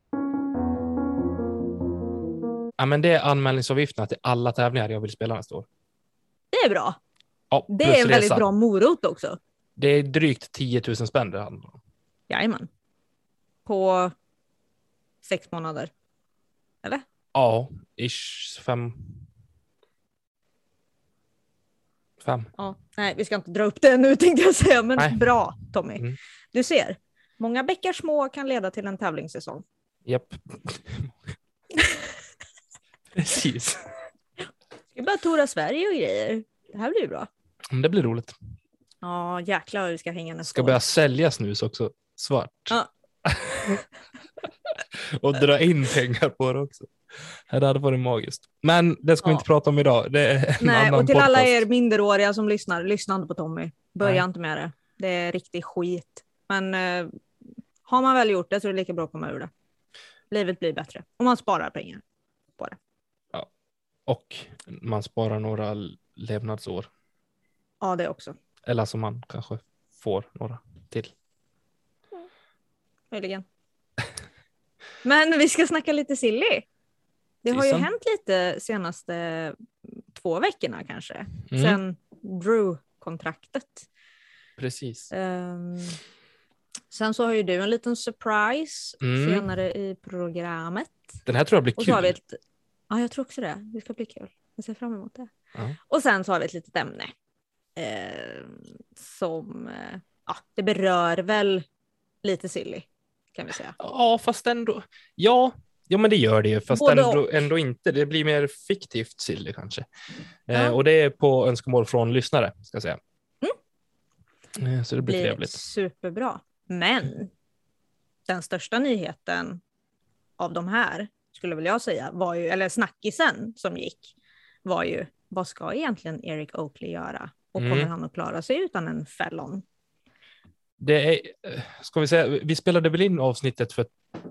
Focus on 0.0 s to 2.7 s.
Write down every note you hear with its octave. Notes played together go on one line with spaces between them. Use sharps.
C#4
C#4
E2
E2
C#4
F2
A#3
F2
F2
A#3
E3
A#3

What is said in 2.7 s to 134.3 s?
ja, men det är anmälningsavgifterna till alla tävlingar jag vill spela nästa år. Det är bra. Ja, Det är en väldigt bra morot också. Det är drygt 10 000 spänn det handlar om. Jajamän. På sex månader. Eller? Ja, ish fem. Fem. Ja. Nej, vi ska inte dra upp det nu tänkte jag säga, men Nej. bra Tommy. Mm. Du ser, många bäckar små kan leda till en tävlingssäsong. Japp. Precis. Ska bara tora Sverige och grejer. Det här blir ju bra. Men Det blir roligt. Ja, jäklar vad vi ska hänga nästa Ska år. börja sälja snus också. Svart. Ja. och dra in pengar på det också. Det hade varit magiskt. Men det ska vi Ja. inte prata om idag. Det är en Nej, annan och till podcast. alla er minderåriga som lyssnar, lyssna inte på Tommy. Börja Nej. inte med det. Det är riktig skit. Men eh, har man väl gjort det så är det lika bra att komma ur det. Livet blir bättre om man sparar pengar det. Och man sparar några levnadsår. Ja, det också. Eller som man kanske får några till. Möjligen. Men vi ska snacka lite silly. Det har ju Tusan. hänt lite senaste två veckorna kanske. Mm. Sen Drew-kontraktet. Precis. Ehm, sen så har ju du en liten surprise Mm. senare i programmet. Den här tror jag blir Och så kul. har vi ett... Ja, jag tror också det. Det ska bli kul. Jag ser fram emot det. Ja. Och sen så har vi ett litet ämne. Eh, som... Eh, ja, det berör väl lite silly, kan vi säga. Ja, fast ändå. Ja, ja men det gör det ju. Fast Både ändå, ändå inte. Det blir mer fiktivt silly kanske. Eh, Ja. och det är på önskemål från lyssnare, ska jag säga. Eh, så det blir blir trevligt. superbra. Men den största nyheten av de här, skulle väl jag säga, var ju, eller snackisen som gick, var ju vad ska egentligen Eric Oakley göra? Och Mm. kommer han att klara sig utan en fällon? Det är, eh, ska vi säga, vi spelade väl in avsnittet för